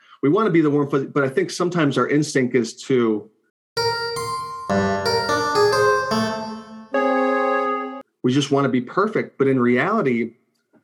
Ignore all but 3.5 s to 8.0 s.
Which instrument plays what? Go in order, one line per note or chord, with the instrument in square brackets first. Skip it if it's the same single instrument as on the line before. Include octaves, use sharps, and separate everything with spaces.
[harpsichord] A#4
C6
G2
A#4
D4
G#4
C5
A3
[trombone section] C4 [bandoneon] G#4 [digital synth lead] C#5